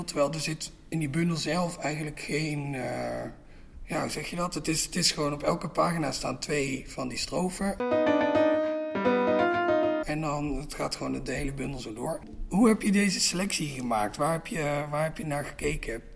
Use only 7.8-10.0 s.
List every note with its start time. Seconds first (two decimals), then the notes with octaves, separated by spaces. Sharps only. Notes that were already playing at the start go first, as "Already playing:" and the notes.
Already playing: B3
7.91 D#4
8.06 D4
8.21 D4
8.35 D#4
8.95 G3
9.05 B3
9.27 D#4
9.39 F4
9.54 F4
9.68 D#4
9.83 D#4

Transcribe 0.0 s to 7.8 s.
Terwijl er zit in die bundel zelf eigenlijk geen. Ja, hoe zeg je dat? Het is, het is gewoon op elke pagina staan twee van die strofen.